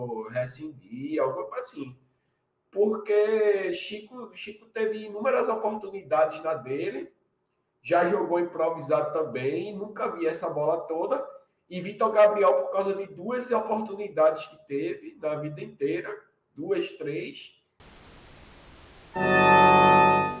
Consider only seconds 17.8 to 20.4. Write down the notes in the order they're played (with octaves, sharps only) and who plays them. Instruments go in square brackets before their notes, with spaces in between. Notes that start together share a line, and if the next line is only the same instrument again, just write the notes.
[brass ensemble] G1 F#3 D#5 A5